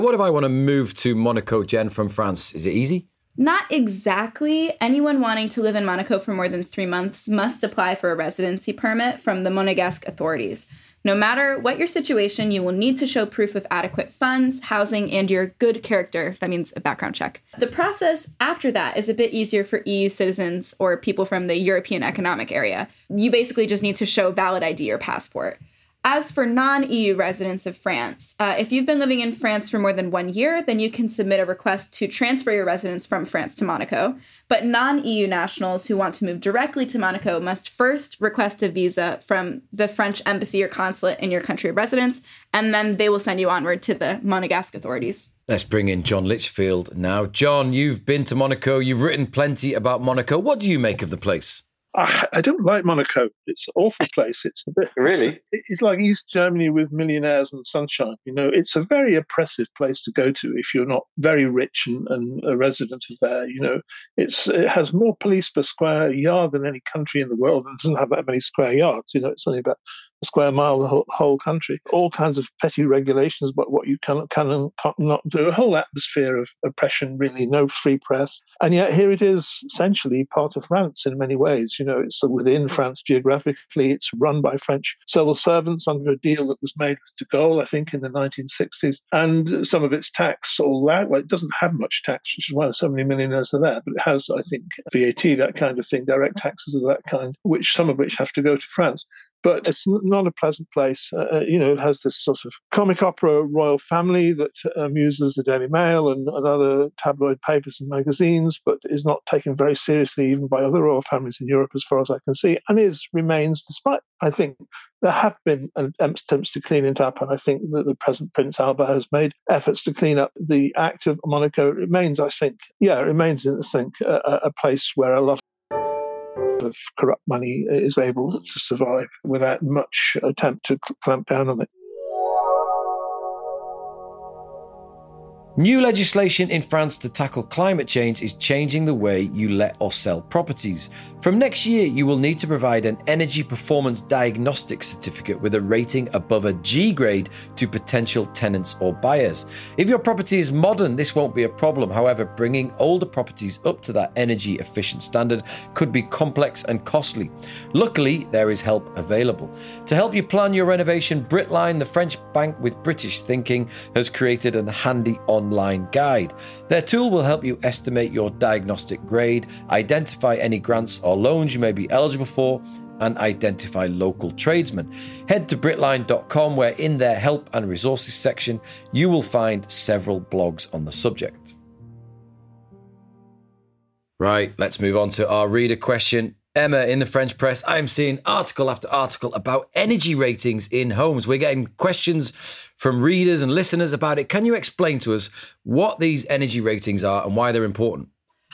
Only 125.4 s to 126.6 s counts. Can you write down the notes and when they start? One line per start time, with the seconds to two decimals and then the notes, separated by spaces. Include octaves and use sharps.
125.71 A4 D5
126.36 G4 C5